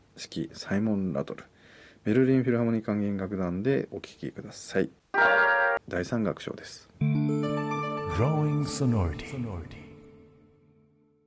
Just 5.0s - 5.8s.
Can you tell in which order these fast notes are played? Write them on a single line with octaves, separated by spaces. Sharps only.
G4 A#4 F5 C#5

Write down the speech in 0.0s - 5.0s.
指揮サイモン・ラトル。ベルリンフィルハーモニー管弦楽団でお聴きください。